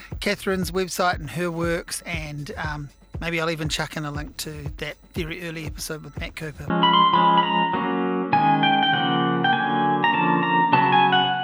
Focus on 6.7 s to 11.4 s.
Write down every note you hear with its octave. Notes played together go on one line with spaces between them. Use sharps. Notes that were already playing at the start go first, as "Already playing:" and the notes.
Already playing: F3 G#3 C#4
B5
C6
F3 G#3 C#4 B5
B5
A#5
F#3 A#3 C#4
D#3 G#3 C#4 G#5
G5
G5
C#3 F3 A#3 C#4 F#5
G5
D3 F#3 A#3 G#5
A#5
D3 F3 A#3 C#4 A5
A#5
C#3 F#3 B3 A5
G#5
F#5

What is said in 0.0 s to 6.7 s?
Catherine's website and her works, and um, maybe I'll even chuck in a link to that very early episode with Matt Cooper.